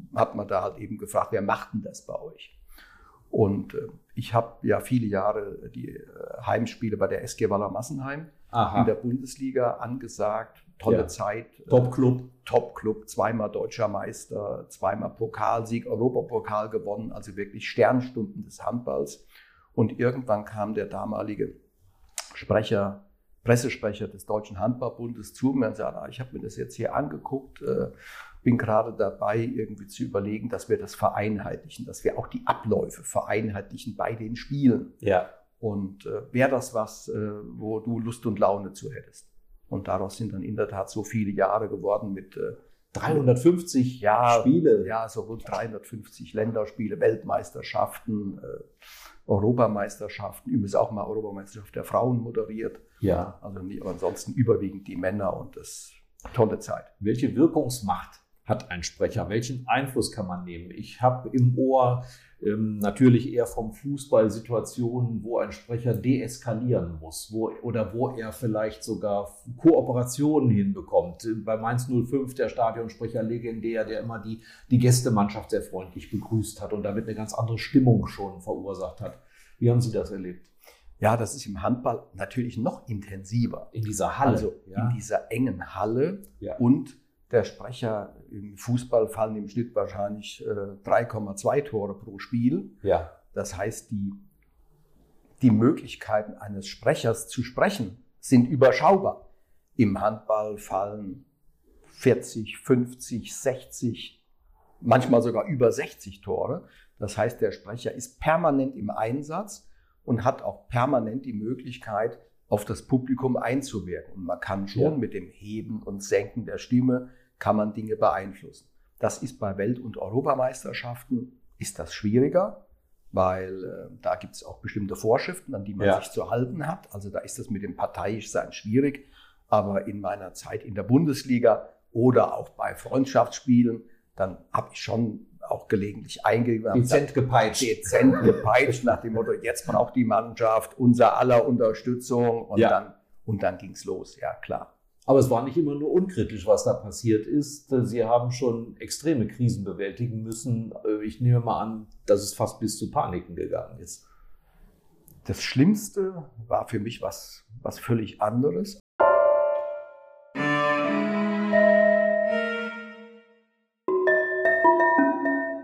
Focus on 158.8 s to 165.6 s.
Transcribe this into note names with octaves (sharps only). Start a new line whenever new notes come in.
C#5 D5 E5 A5 C6 F6
D3 D5
G#3 E4 E5
D#5 E5 A#6
A3 A#4
F#4
D#5
E5
F4
E5
C#4
E5